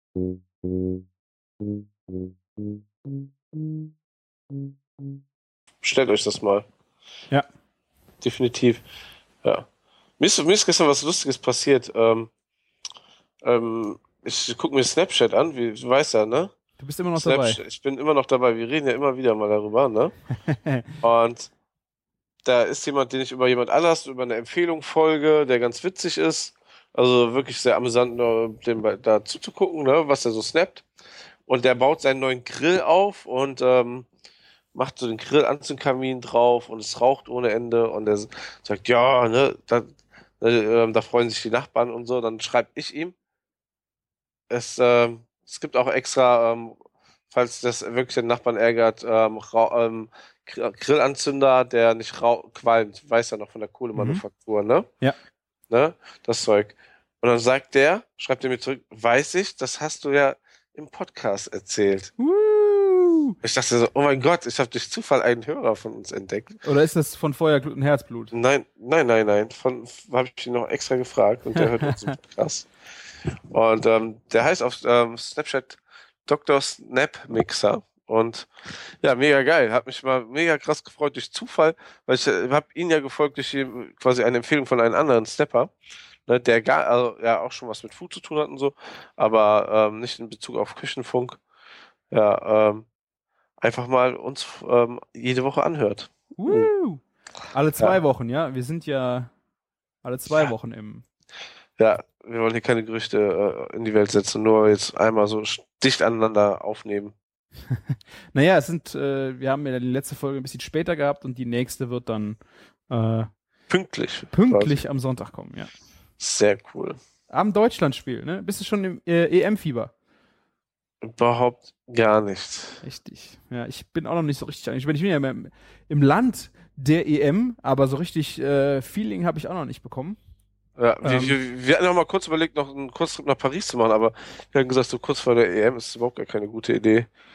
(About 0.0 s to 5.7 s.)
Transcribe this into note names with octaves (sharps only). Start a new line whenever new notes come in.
F#2
F#2
G#2
F#2
G#2
C#3
D#3
C#3
C#3